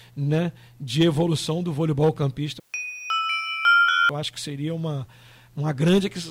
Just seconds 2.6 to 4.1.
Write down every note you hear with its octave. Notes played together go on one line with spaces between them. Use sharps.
D#7
E6
D7
F6
F#6